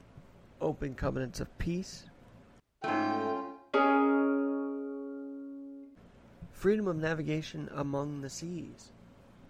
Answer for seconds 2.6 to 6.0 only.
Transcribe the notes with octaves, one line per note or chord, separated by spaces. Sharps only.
G#2 A3 C#4 F4 G5
C#4 G#4 A#4 D#5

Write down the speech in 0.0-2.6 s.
Open covenants of peace,